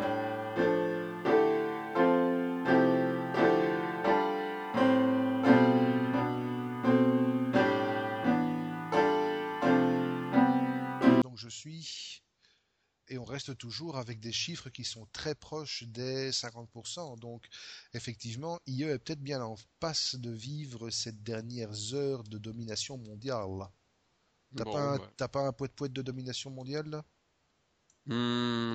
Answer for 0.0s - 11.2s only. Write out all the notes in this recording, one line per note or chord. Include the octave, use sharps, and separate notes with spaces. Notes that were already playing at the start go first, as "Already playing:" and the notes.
Already playing: A2 G3 D4
F3 A3 D4
D3 A3 E4 G4
F3 C4 F4 A4
C3 F3 A3 E4 G4
D3 F3 A3 E4 G4
G3 D4 F4 A4
A2 G3 C4
B2 G3 C4 F4 A4
B2 B3 D4
B2 A3 C4
A2 G3 D4 G4
E3 B3 D4
G3 D4 F4 A4
C3 F3 A3 D4 F4
C3 G3 B3
B2 G3 C4 E4 G4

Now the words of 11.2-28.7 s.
donc je suis et on reste toujours avec des chiffres qui sont très proches des 50%. Donc, effectivement, IE est peut-être bien en passe de vivre ces dernières heures de domination mondiale. T'as bon, pas, ouais. un, pas un poète poète de domination mondiale? là mmh,